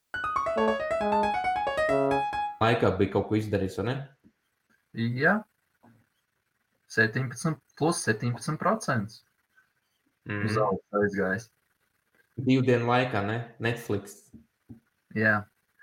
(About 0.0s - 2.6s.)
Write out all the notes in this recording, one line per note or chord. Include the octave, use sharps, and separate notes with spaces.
F#6
D#6
C#6
E5
A3 C#5
C#5
D#5
E5
G#3 G#5
A5
G#5
F#5
F#5
G#5
C#5
D#5
C#3 E5
G#5
G#5